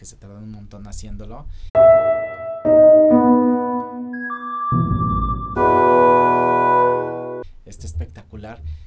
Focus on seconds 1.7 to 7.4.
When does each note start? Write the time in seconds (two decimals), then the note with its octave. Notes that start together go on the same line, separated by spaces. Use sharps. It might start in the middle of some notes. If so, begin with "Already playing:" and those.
1.75 E5
2.65 D#4
3.10 B3
4.13 G#6
4.30 D6
4.72 B2 E3 B3
4.86 A1 F#2 A#2
5.56 E2 B2 B4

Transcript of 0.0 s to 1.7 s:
se tarda un montón haciéndolo,